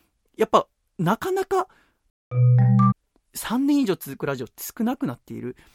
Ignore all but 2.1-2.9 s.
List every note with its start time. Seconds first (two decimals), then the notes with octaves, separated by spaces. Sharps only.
2.31 B2
2.59 G3
2.79 D6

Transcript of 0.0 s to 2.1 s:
やっぱ、なかなか、